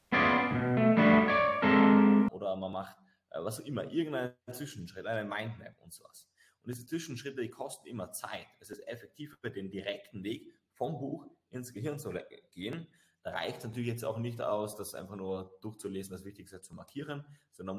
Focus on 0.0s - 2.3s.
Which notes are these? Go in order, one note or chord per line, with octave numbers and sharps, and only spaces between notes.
B3 C#4 F4 G#4 D5
D2 B2
A3
G3 A3 B3 D4 F#4
C#5 D5
G#3 C4 D4 A4 A#4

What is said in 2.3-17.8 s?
Oder man macht äh, was auch immer, irgendeinen Zwischenschritt, eine Mindmap und sowas. Und diese Zwischenschritte, die kosten immer Zeit. Es ist effektiver, den direkten Weg vom Buch ins Gehirn zu gehen. Reicht natürlich jetzt auch nicht aus, das einfach nur durchzulesen, das Wichtigste zu markieren, sondern